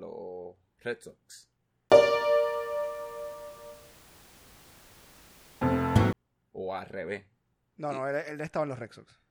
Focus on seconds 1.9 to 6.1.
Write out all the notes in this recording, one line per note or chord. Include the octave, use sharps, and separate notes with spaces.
A#4 D5
F1 F2
D#2 G#2 E3 F#3 C4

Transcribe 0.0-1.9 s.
los Red Sox.